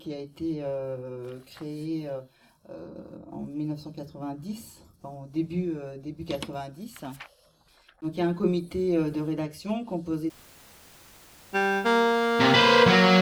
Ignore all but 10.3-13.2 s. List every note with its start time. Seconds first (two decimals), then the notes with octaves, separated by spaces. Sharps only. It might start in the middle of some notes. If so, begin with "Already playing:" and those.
11.54 G3
11.85 A#3
12.40 C3
12.54 B4 C5
12.87 F#3 F#4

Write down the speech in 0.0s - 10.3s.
qui a été euh, créé euh, euh, en 1990, en début, début 90. Donc il y a un comité de rédaction composé